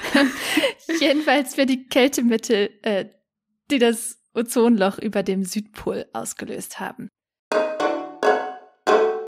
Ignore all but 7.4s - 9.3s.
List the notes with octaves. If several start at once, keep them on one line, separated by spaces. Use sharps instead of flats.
D#4
E3 D4 F#4
C#5 E5 F#5
A3 F#4 G4